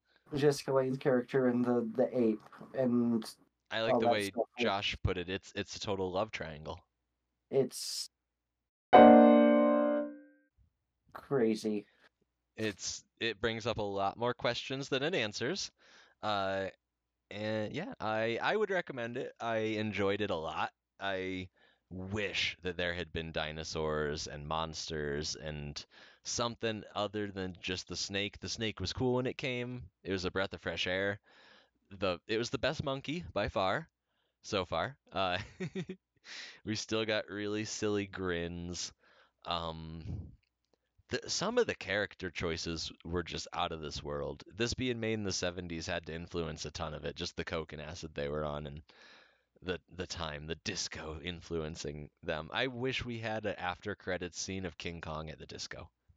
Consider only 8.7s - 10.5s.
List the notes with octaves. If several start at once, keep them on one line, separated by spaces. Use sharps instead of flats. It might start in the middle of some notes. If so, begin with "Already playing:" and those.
A#3 D4 C5 D#5 F#5